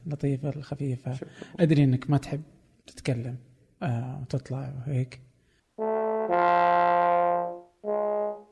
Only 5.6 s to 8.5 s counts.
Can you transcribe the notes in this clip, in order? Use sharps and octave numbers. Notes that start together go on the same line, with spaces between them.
A3
F3
G#3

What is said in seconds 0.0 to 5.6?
اللطيفة الخفيفة. شكرا. أدري إنك ما تحب تتكلم آه وتطلع وهيك.